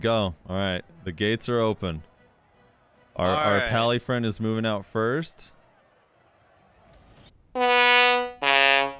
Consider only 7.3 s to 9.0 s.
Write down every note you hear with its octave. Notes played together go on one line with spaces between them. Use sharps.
B3
C#3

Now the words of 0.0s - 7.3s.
go. All right, the gates are open. Our All our right. pally friend is moving out first.